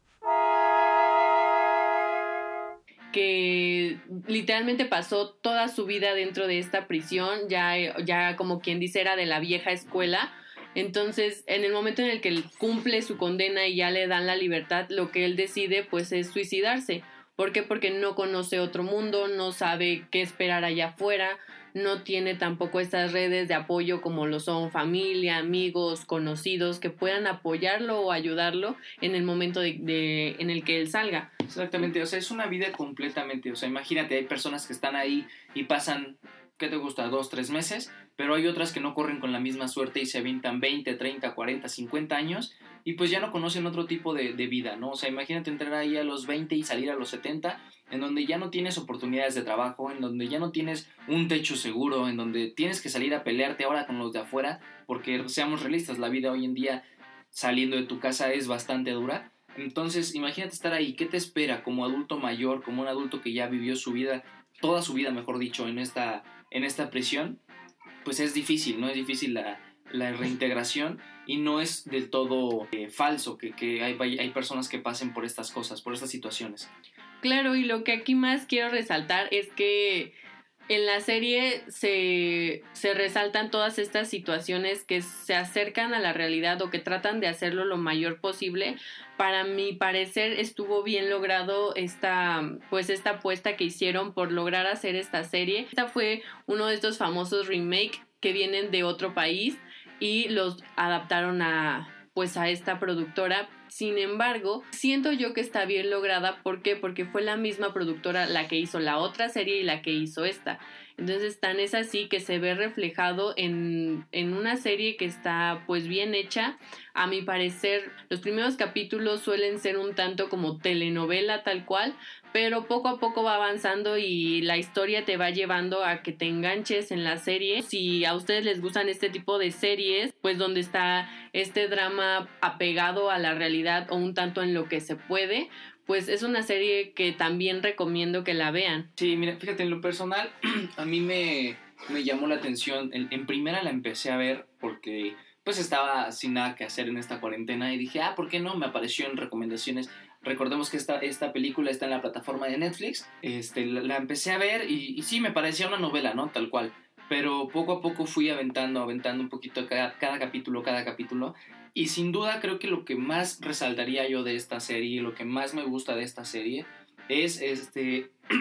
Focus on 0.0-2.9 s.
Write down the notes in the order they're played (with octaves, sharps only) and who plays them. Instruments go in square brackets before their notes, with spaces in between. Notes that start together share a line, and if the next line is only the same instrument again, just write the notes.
[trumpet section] F4 G#4 G#5 [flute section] E5 F5 D#6 [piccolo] A#5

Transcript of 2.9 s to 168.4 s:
que literalmente pasó toda su vida dentro de esta prisión, ya, ya como quien dice era de la vieja escuela, entonces, en el momento en el que él cumple su condena y ya le dan la libertad, lo que él decide pues es suicidarse. ¿Por qué? Porque no conoce otro mundo, no sabe qué esperar allá afuera, no tiene tampoco estas redes de apoyo como lo son familia, amigos, conocidos que puedan apoyarlo o ayudarlo en el momento de, de, en el que él salga. Exactamente, o sea, es una vida completamente, o sea, imagínate, hay personas que están ahí y pasan ¿qué te gusta? Dos, tres meses, pero hay otras que no corren con la misma suerte y se avientan 20, 30, 40, 50 años y pues ya no conocen otro tipo de, de, vida, ¿no? O sea, imagínate entrar ahí a los 20 y salir a los 70, en donde ya no tienes oportunidades de trabajo, en donde ya no tienes un techo seguro, en donde tienes que salir a pelearte ahora con los de afuera, porque seamos realistas, la vida hoy en día saliendo de tu casa es bastante dura. Entonces, imagínate estar ahí, ¿qué te espera como adulto mayor, como un adulto que ya vivió su vida, toda su vida, mejor dicho, en esta en esta prisión, pues es difícil, ¿no? Es difícil la, la reintegración y no es del todo eh, falso que, que hay, hay personas que pasen por estas cosas, por estas situaciones. Claro, y lo que aquí más quiero resaltar es que en la serie se, se, resaltan todas estas situaciones que se acercan a la realidad o que tratan de hacerlo lo mayor posible. Para mi parecer estuvo bien logrado esta, pues esta apuesta que hicieron por lograr hacer esta serie. Esta fue uno de estos famosos remake que vienen de otro país y los adaptaron a pues a esta productora sin embargo, siento yo que está bien lograda. ¿Por qué? Porque fue la misma productora la que hizo la otra serie y la que hizo esta. Entonces tan es así que se ve reflejado en, en una serie que está pues bien hecha. A mi parecer, los primeros capítulos suelen ser un tanto como telenovela tal cual, pero poco a poco va avanzando y la historia te va llevando a que te enganches en la serie. Si a ustedes les gustan este tipo de series, pues donde está este drama apegado a la realidad o un tanto en lo que se puede, pues es una serie que también recomiendo que la vean. Sí, mira, fíjate, en lo personal, a mí me, me llamó la atención. En, primera la empecé a ver porque pues estaba sin nada que hacer en esta cuarentena y dije, ah, ¿por qué no? Me apareció en recomendaciones. Recordemos que esta, esta película está en la plataforma de Netflix. Este, la, empecé a ver y, y, sí, me parecía una novela, ¿no? Tal cual. Pero poco a poco fui aventando, aventando un poquito cada, cada capítulo, cada capítulo. Y sin duda creo que lo que más resaltaría yo de esta serie, lo que más me gusta de esta serie, es este,